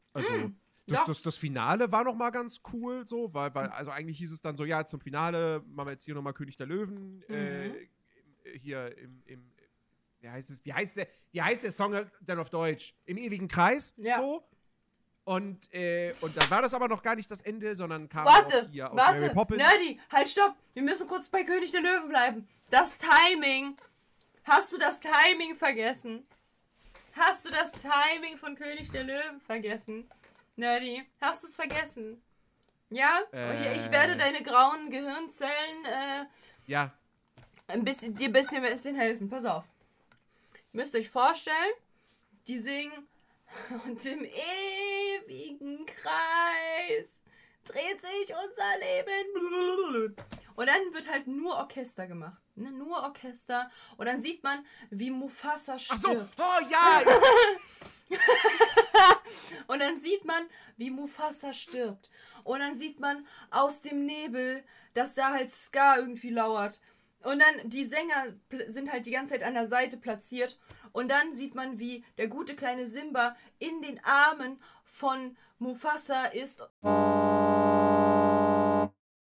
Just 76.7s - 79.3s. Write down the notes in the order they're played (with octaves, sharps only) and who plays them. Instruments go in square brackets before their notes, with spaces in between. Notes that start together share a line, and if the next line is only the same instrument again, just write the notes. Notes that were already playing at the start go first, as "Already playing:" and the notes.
[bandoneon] G2 G#3